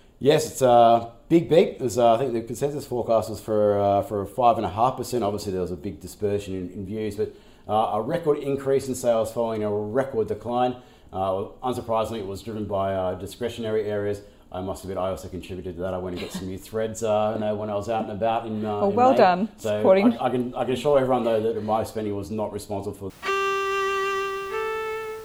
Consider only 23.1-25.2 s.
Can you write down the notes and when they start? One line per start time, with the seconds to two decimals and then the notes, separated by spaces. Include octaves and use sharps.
23.23 G4
24.50 A4